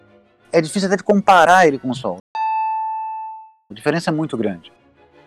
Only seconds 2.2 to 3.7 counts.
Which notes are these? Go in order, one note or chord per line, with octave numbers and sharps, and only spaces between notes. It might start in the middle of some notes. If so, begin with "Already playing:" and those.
A5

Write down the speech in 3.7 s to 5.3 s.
A diferença é muito grande.